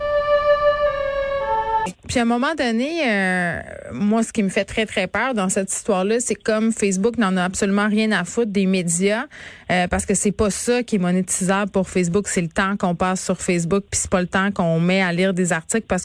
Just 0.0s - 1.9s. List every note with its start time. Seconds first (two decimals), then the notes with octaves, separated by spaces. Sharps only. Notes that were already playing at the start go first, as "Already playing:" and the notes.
Already playing: D5
0.86 C#5
1.44 A4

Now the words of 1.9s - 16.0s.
Puis à un moment donné, euh, moi, ce qui me fait très, très peur dans cette histoire-là, c'est comme Facebook n'en a absolument rien à foutre des médias, euh, parce que c'est pas ça qui est monétisable pour Facebook, c'est le temps qu'on passe sur Facebook, puis c'est pas le temps qu'on met à lire des articles parce